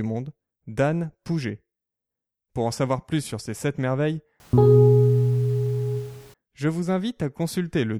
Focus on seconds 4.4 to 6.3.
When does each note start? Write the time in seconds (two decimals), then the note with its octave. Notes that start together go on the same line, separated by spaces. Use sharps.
4.53 B2 G#4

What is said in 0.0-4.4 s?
monde d'Anne Pouget. Pour en savoir plus sur ces sept merveilles,